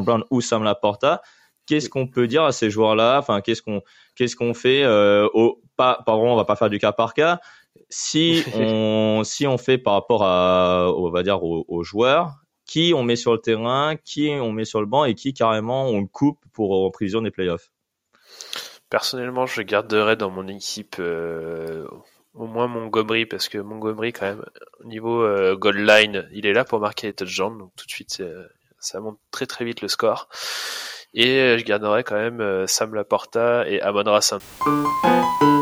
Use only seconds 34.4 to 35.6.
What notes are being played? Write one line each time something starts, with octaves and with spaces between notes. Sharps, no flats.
C6
D3 D6
C6
F3 B3 G#5
B5
D3 B5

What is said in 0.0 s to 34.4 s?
Brown ou Sam Laporta. Qu'est-ce qu'on peut dire à ces joueurs-là? Enfin, qu'est-ce qu'on qu'est-ce qu'on fait euh, au, pas, vraiment, on va pas faire du cas par cas. Si on si on fait par rapport à on va dire aux, aux joueurs, qui on met sur le terrain, qui on met sur le banc et qui carrément on le coupe pour en prison des playoffs? Personnellement, je garderais dans mon équipe euh, au moins Montgomery parce que Montgomery quand même au niveau euh, goal line, il est là pour marquer les touchdowns donc tout de suite ça monte très très vite le score. Et euh, je garderais quand même euh, Sam Laporta et Amon-Ra St.